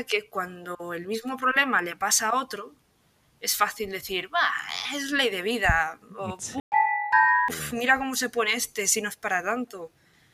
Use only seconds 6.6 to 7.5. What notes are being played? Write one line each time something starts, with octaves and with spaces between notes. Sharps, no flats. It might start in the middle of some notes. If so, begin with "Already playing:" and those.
G#5 A5 B6
A5 B5 G6 G#6 A#6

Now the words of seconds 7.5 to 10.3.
mira cómo se pone este si no es para tanto.